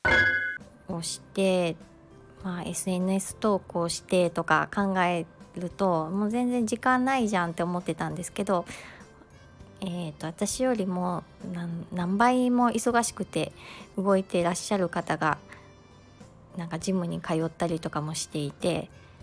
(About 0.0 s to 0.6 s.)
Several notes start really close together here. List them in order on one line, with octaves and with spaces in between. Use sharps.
F#6 C7 G#6